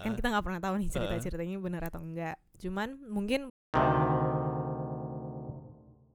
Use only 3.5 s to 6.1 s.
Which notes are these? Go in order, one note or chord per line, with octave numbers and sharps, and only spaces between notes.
D2 C3 D#3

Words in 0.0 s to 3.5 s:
kan Uh-uh. kita nggak pernah tahu nih cerita ceritanya benar atau enggak. Cuman mungkin